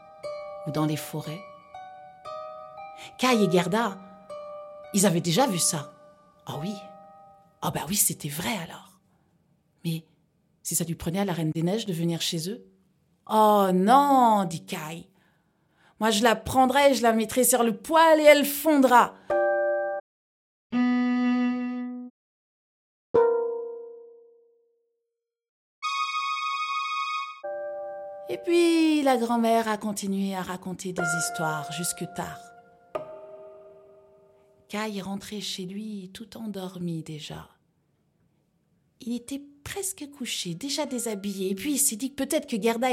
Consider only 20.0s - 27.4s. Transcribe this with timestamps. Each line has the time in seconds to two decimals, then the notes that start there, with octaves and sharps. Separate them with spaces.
20.73 B3
23.14 A#4 B4
25.82 C#6 D#6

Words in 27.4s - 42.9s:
Et puis la grand-mère a continué à raconter des histoires jusque tard. Kai est rentré chez lui tout endormi déjà. Il était presque couché, déjà déshabillé, et puis il s'est dit que peut-être que Gerda